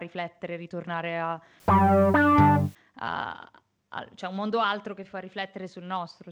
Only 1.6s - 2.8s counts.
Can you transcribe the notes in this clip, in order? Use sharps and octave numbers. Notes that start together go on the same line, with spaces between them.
F#2 G3
D4
G2 D3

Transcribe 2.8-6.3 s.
a, cioè un mondo altro che fa riflettere sul nostro.